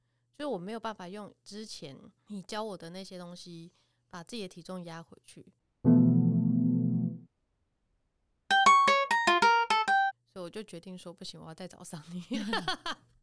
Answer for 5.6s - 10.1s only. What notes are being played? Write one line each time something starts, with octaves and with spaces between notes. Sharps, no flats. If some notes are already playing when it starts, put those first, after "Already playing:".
B2 E3 F3 A3 B3
G5
C#6
C#5
A#5
F4
A#4
A4
G5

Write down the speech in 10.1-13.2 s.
所以我就决定说不行，我要再找上你。